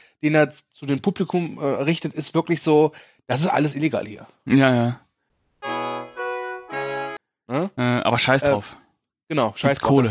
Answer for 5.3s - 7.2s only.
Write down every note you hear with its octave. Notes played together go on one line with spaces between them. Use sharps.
B2 B3 E4 G#4 C#5
F#4 B4
C#3 G#3 C#4 E4 G#4